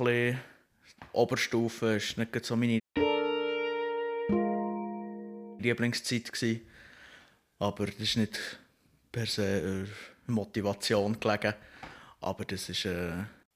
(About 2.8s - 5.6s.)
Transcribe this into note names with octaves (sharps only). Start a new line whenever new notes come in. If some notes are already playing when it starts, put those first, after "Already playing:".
D4 A4 A#4
G#3 F4